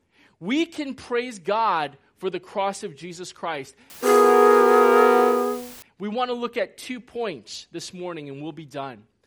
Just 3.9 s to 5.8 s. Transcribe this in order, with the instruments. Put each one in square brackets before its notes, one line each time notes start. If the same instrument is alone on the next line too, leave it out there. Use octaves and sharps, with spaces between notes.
[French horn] B3 [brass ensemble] F4 F#4 A#4 [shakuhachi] G#4